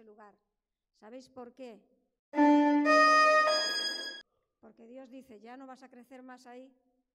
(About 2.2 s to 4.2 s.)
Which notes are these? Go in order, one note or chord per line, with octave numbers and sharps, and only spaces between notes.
D4
D#5
G#6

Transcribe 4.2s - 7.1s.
Porque Dios dice, ya no vas a crecer más ahí,